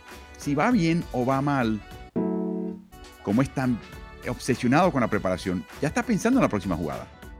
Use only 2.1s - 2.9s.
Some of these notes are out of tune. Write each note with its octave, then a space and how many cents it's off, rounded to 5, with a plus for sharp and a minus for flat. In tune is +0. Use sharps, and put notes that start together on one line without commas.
F#3 +0 A3 +0 E4 -30